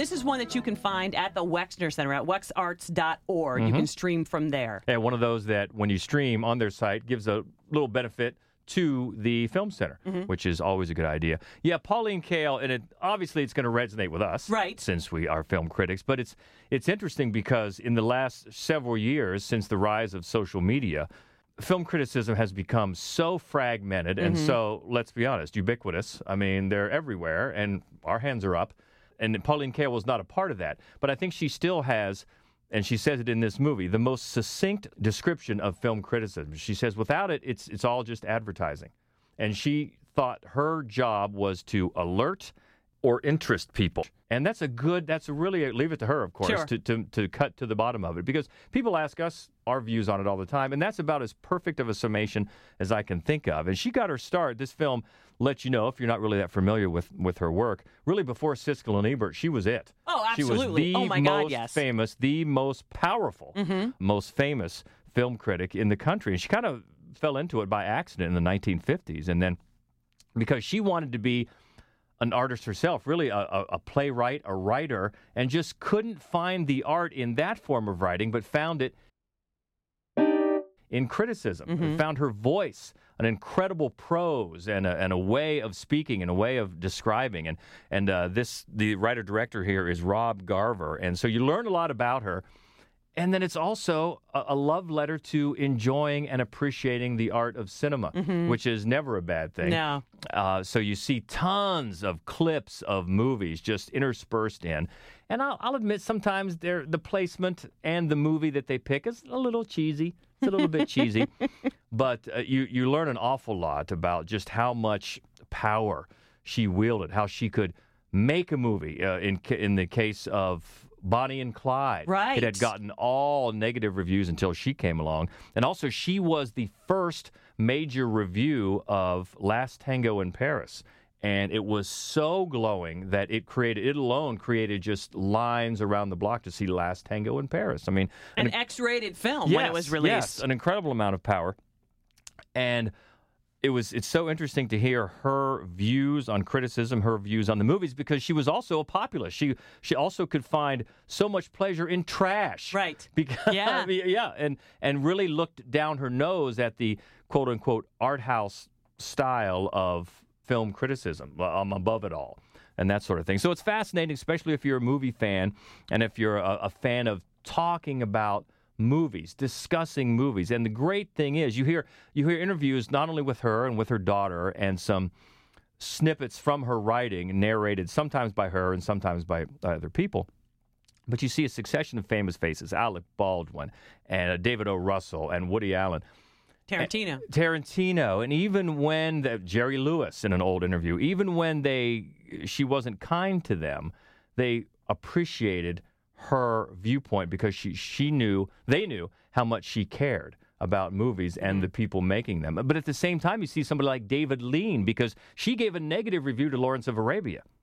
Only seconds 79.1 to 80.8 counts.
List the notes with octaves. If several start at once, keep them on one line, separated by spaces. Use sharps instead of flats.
D4 D#4 G4 D5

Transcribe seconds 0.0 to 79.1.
This is one that you can find at the Wexner Center at wexarts.org. You Mhm. can stream from there. And one of those that, when you stream on their site, gives a little benefit to the film center, Mhm. which is always a good idea. Yeah, Pauline Kael, and it obviously it's going to resonate with us, right? Since we are film critics, but it's it's interesting because in the last several years, since the rise of social media. Film criticism has become so fragmented and Mm-hmm. Mhm. so, let's be honest, ubiquitous. I mean, they're everywhere, and our hands are up. And Pauline Kael was not a part of that. But I think she still has and she says it in this movie, the most succinct description of film criticism. She says, without it, it's it's all just advertising. And she thought her job was to alert or interest people. And that's a good, that's a really, leave it to her, of course, Sure. to, to, to cut to the bottom of it. Because people ask us our views on it all the time. And that's about as perfect of a summation as I can think of. And she got her start. This film lets you know, if you're not really that familiar with, with her work, really before Siskel and Ebert, she was it. Oh, She was absolutely. the Oh, my God, most yes. famous, the most powerful, Mhm. most famous film critic in the country. And she kind of fell into it by accident in the 1950s. And then because she wanted to be an artist herself, really a, a playwright, a writer, and just couldn't find the art in that form of writing, but found it